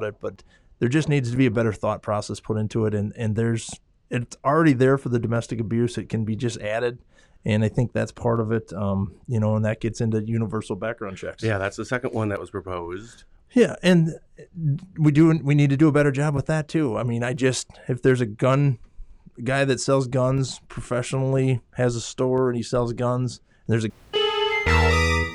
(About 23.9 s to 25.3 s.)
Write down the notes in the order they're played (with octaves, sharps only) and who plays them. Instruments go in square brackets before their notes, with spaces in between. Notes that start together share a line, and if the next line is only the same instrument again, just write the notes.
[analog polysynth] G#4 A4 [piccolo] F#7
[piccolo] C7
[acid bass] E2 [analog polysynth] A#4 A5 E6 [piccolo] B6
[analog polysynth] A#5 D6 D#6